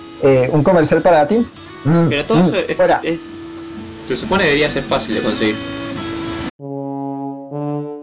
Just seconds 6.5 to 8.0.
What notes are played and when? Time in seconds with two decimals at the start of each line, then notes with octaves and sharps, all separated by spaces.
6.61 C#3
7.51 D3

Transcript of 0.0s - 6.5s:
Eh, ¿Un comercial para ti? Mm, Pero todo mm, eso es, fuera. es- Se supone debería ser fácil de conseguir.